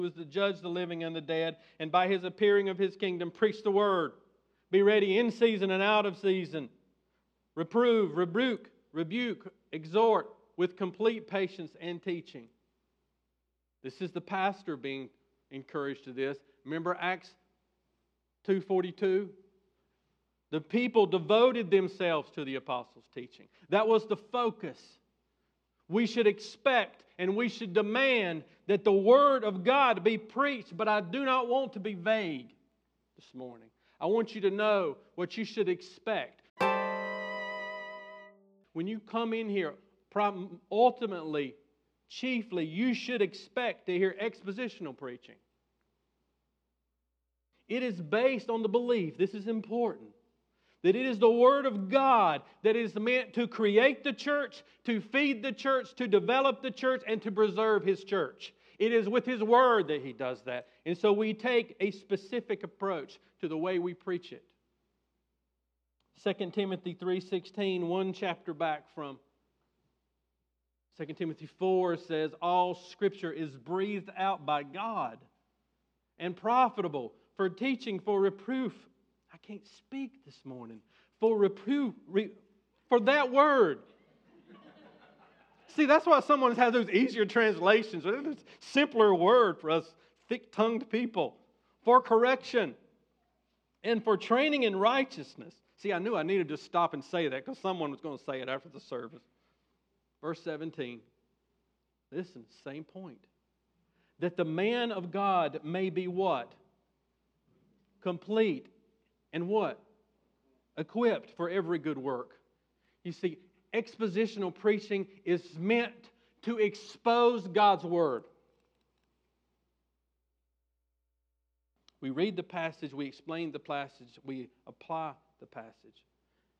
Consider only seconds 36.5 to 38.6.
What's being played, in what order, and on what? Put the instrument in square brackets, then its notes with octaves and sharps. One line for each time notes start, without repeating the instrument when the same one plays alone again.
[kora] G3 [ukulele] G4 A4 A5 [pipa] C5 [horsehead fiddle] D#5 B5